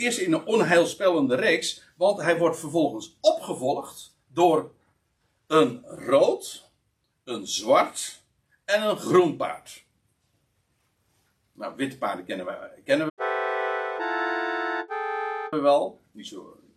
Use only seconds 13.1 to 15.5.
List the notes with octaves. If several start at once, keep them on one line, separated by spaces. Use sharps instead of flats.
G4 A4 B4 C5 E5 F#5
E4 F4 A4 F#5 A5 A#5
G#4 A4 G5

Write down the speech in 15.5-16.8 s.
we wel. Niet, zo,